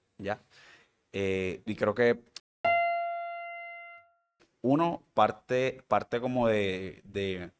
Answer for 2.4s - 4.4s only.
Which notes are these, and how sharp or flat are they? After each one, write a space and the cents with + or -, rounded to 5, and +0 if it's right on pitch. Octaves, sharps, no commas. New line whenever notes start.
F5 -30